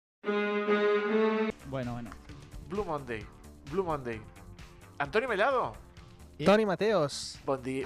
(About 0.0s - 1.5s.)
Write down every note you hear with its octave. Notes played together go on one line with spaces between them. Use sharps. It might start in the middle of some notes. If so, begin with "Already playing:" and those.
G#3
G#3
A3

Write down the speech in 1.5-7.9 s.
Bueno, bueno. Blue Monday. Blue Monday. Antoni Mellado. I- Toni Mateos, Bon dia.